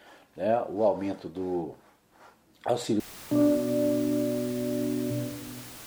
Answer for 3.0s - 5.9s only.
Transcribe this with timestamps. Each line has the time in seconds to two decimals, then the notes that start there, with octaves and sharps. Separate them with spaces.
3.31 B2 D4 D5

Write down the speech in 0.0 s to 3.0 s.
né, o aumento do Auxílio